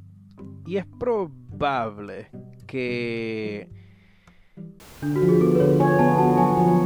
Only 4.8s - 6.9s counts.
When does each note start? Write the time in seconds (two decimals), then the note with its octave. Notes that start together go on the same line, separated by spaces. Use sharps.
5.02 D3 D4
5.16 F#4
5.22 F3
5.29 G#4
5.41 B3 A4
5.55 B4
5.60 D3 C#5
5.80 C#5 G#5
5.99 B3 A5
6.18 F#4 A5
6.37 F#3 G#5
6.57 F3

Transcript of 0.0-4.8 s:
Y es probable que,